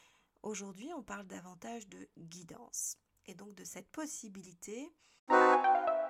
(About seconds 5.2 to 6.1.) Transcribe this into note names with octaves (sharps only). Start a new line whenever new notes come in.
C4 D#4 F#4 B4 A#5
A5
G#5
G5
F5
E5